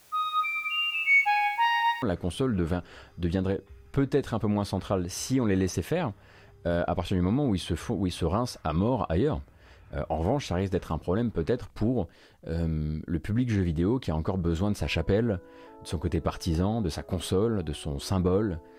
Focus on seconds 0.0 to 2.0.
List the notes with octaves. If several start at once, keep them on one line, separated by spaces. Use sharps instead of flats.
D#6
D7
F7
E7
C#7
G#5
A#5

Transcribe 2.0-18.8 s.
la console deviendrait peut-être un peu moins centrale si on les laissait faire. à partir du moment où ils se font, où ils se rincent à mort ailleurs. en revanche, ça risque d'être un problème peut-être pour le public jeu vidéo qui a encore besoin de sa chapelle, de son côté partisan, de sa console, de son symbole,